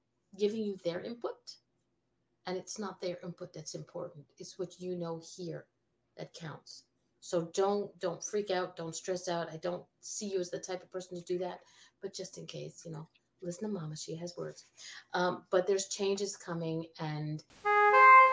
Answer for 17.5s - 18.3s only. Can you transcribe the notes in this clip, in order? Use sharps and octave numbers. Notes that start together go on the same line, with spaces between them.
G#4
C5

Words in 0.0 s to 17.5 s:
giving you their input, and it's not their input that's important. It's what you know here that counts. So don't don't freak out, don't stress out. I don't see you as the type of person to do that, but just in case, you know, listen to mama she has words. Um, but there's changes coming and